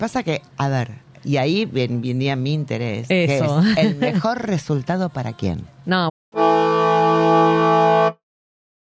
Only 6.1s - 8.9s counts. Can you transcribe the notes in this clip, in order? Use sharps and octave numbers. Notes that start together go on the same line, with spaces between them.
E3 A3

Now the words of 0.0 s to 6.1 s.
pasa que, a ver, y ahí ven- venía mi interés. que Eso. es el mejor resultado para quién. No,